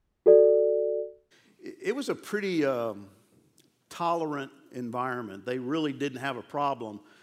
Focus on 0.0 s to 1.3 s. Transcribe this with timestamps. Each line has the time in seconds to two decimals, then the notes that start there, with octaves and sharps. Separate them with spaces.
0.26 F#4 A4 D5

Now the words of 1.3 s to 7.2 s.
it was a pretty um, tolerant environment. They really didn't have a problem